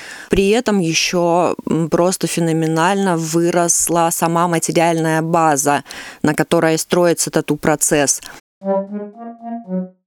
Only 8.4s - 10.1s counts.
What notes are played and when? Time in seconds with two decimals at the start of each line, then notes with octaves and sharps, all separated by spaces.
8.64 G3
8.90 G#3
9.15 A#3
9.41 A#3
9.67 F#3